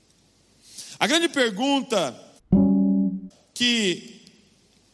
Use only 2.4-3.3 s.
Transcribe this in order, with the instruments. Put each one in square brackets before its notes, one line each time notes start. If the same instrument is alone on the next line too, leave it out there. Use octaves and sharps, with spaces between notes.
[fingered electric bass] F#3 G3 C#4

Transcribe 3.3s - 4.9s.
que